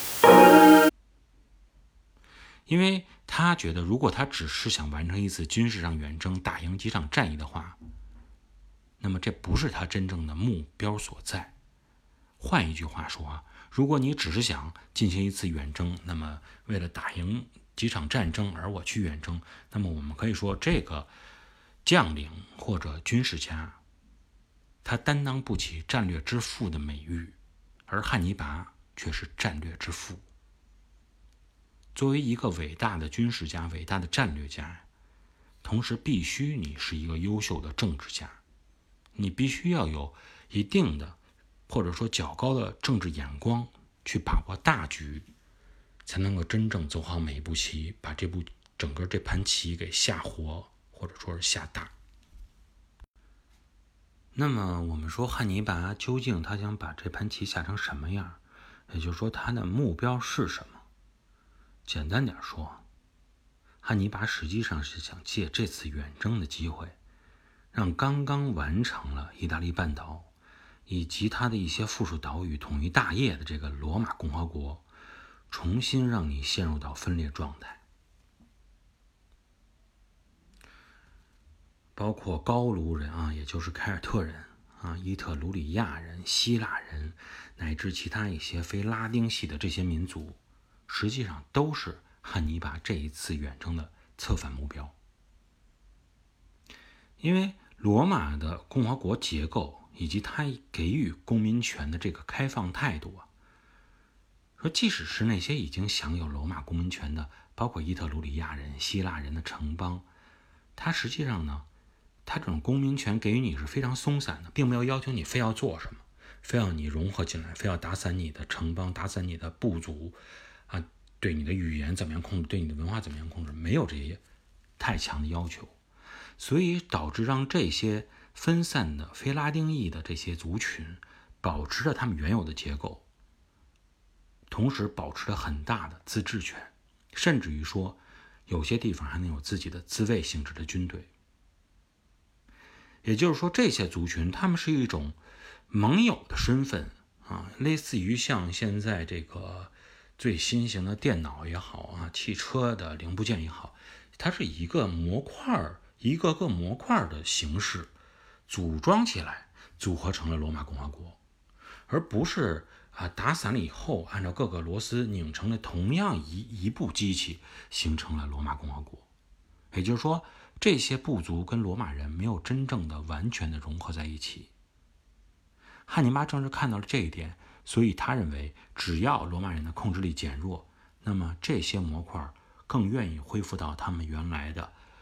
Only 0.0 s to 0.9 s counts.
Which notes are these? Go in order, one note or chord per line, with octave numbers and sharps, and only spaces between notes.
B2 F3 F#3 D#4 A#4 G#5 F6 G6